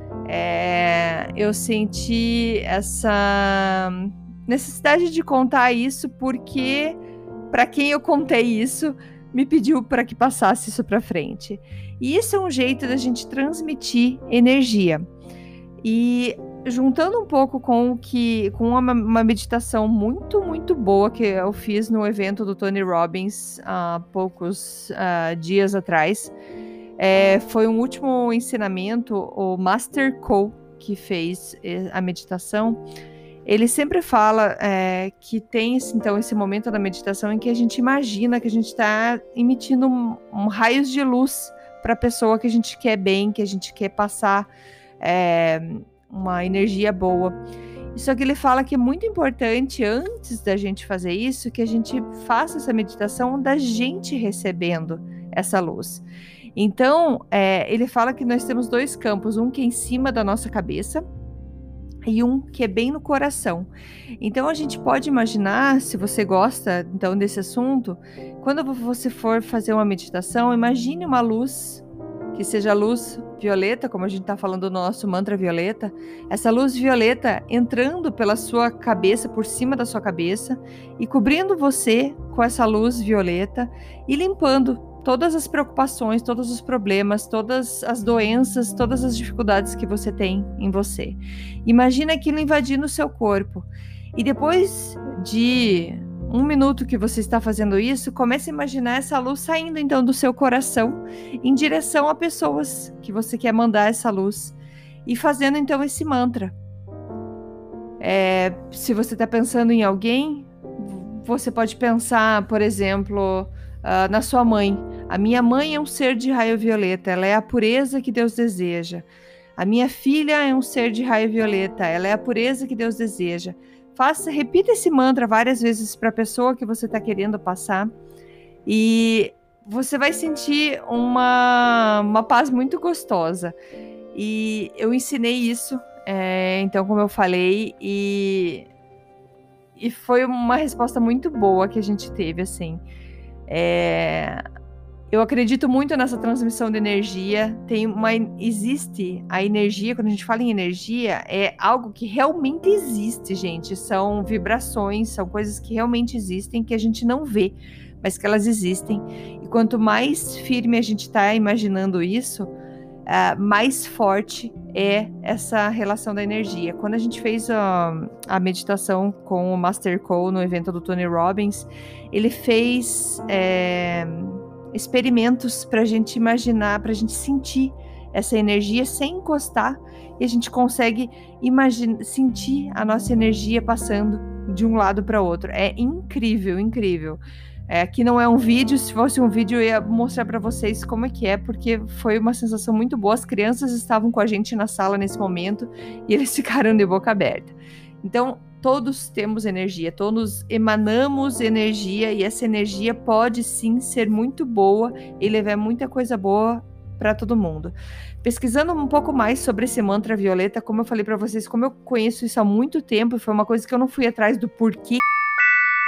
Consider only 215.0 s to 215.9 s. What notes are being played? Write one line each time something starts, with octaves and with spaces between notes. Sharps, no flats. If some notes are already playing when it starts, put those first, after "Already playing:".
Already playing: D6 A6 C#7
F#6 B6 E7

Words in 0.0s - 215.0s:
É, eu senti essa necessidade de contar isso porque para quem eu contei isso me pediu para que passasse isso para frente. E isso é um jeito da gente transmitir energia. E juntando um pouco com que com uma, uma, meditação muito muito boa que eu fiz no evento do Tony Robbins há poucos uh, dias atrás é, foi um último ensinamento o Master Co que fez eh, a meditação, ele sempre fala é, que tem então esse momento da meditação em que a gente imagina que a gente está emitindo um, um raios de luz para a pessoa que a gente quer bem, que a gente quer passar é, uma energia boa. Só que ele fala que é muito importante, antes da gente fazer isso, que a gente faça essa meditação da gente recebendo essa luz. Então, é, ele fala que nós temos dois campos, um que é em cima da nossa cabeça e um que é bem no coração. Então, a gente pode imaginar, se você gosta então desse assunto, quando você for fazer uma meditação, imagine uma luz que seja luz violeta, como a gente está falando no nosso mantra violeta, essa luz violeta entrando pela sua cabeça, por cima da sua cabeça, e cobrindo você com essa luz violeta e limpando todas as preocupações, todos os problemas, todas as doenças, todas as dificuldades que você tem em você. Imagina aquilo invadindo o seu corpo. E depois de um minuto que você está fazendo isso, comece a imaginar essa luz saindo então do seu coração em direção a pessoas que você quer mandar essa luz e fazendo então esse mantra. É, se você está pensando em alguém, você pode pensar, por exemplo, uh, na sua mãe. A minha mãe é um ser de raio violeta, ela é a pureza que Deus deseja. A minha filha é um ser de raio violeta, ela é a pureza que Deus deseja. Faça, repita esse mantra várias vezes para a pessoa que você está querendo passar e você vai sentir uma, uma paz muito gostosa. E eu ensinei isso, é, então, como eu falei, e, e foi uma resposta muito boa que a gente teve, assim. É, eu acredito muito nessa transmissão de energia. Tem uma existe a energia, quando a gente fala em energia, é algo que realmente existe, gente. São vibrações, são coisas que realmente existem que a gente não vê, mas que elas existem. E quanto mais firme a gente está imaginando isso, uh, mais forte é essa relação da energia. Quando a gente fez a, a meditação com o Master Cole no evento do Tony Robbins, ele fez. É, experimentos para a gente imaginar, para a gente sentir essa energia sem encostar e a gente consegue imaginar, sentir a nossa energia passando de um lado para outro. É incrível, incrível. É, aqui não é um vídeo, se fosse um vídeo eu ia mostrar para vocês como é que é, porque foi uma sensação muito boa. As crianças estavam com a gente na sala nesse momento e eles ficaram de boca aberta. Então, todos temos energia, todos emanamos energia e essa energia pode sim ser muito boa e levar muita coisa boa para todo mundo. Pesquisando um pouco mais sobre esse mantra violeta, como eu falei para vocês, como eu conheço isso há muito tempo, foi uma coisa que eu não fui atrás do porquê